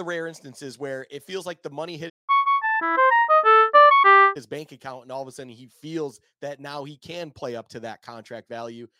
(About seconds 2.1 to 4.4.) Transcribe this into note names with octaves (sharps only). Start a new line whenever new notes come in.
C#6
C#6
A5
E4
C5
A#5
D#5
A4
D5
C#6
G4